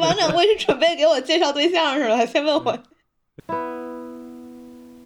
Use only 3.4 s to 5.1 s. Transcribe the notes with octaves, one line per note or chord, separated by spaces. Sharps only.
B3 E4